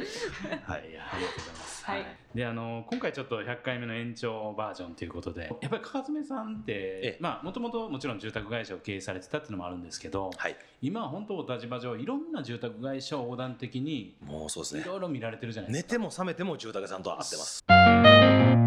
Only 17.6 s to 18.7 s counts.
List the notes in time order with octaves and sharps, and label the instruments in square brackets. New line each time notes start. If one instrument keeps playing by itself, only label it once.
[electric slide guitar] F#2 [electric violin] F5
[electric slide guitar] A#3
[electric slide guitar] G#2 [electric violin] D#5
[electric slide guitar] C4
A#2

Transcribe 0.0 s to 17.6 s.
はい、ありがとうございます。はいで、あの今回ちょっと100回目の延長バージョンということで、やっぱりかかつめさんってええ、まあもともともちろん住宅会社を経営されてたっていうのもあるんですけど、はい。今は本当お立場上いろんな住宅会社を横断的にもうそうですね。いろいろ見られてるじゃないですか。寝ても覚めても住宅さんとは会ってます。